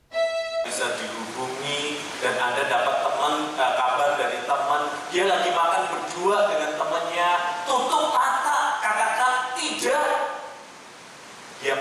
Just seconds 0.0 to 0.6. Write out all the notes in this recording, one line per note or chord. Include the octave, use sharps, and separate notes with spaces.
E5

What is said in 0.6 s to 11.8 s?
bisa dihubungi dan anda dapat teman eh, kabar dari teman dia lagi makan berdua dengan temannya tutup mata katakan tidak. Dia